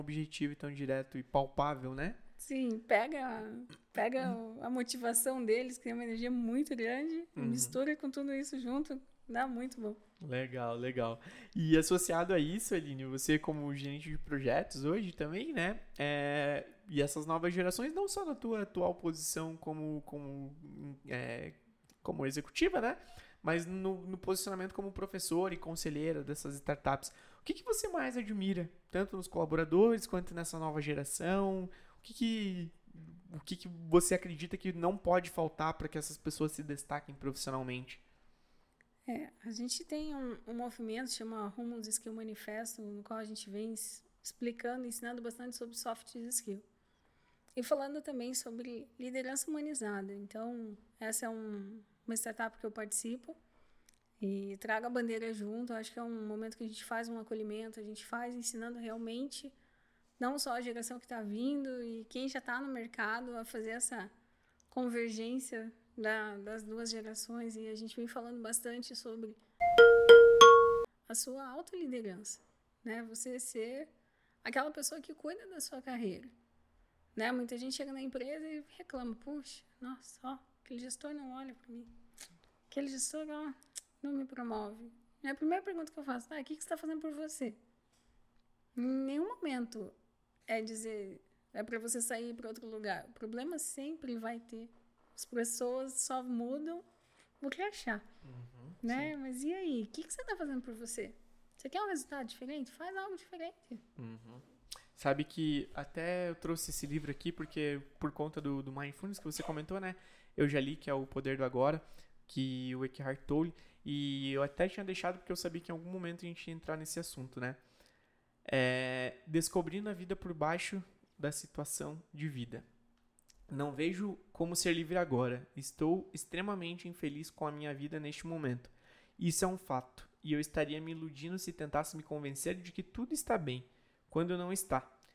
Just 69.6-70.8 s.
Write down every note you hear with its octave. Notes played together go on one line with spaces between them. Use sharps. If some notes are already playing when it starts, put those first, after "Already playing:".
Already playing: F5
A#4
A#4
A#4 C#6